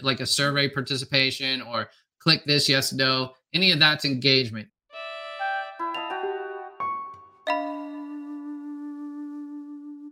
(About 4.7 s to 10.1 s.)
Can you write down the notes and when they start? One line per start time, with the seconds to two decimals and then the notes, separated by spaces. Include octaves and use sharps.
4.92 D5 E5
5.40 G5
5.79 E4
5.95 D#5 F5 A5 F7
6.10 F#4 G5
6.23 G4
6.80 C#6
7.47 D4 D#5 F5 B5